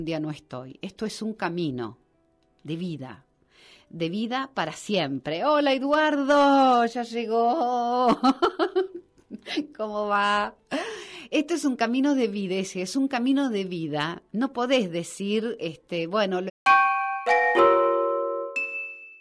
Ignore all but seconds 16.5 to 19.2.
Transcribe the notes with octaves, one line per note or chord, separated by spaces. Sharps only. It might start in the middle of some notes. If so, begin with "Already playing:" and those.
G5 C#6 G6 D7 D#7
B4 F5 F#5 G#5 A#6 D7
F4 G4 A#4 C#5 C6 E6
E7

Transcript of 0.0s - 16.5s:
día no estoy. Esto es un camino de vida de vida para siempre. Hola Eduardo, ya llegó. ¿Cómo va? Esto es un camino de vida, es un camino de vida. No podés decir, este, bueno, lo